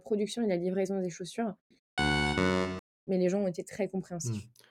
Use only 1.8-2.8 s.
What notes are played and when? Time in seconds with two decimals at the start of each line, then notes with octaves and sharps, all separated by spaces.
1.98 D2 F#5
2.37 F#2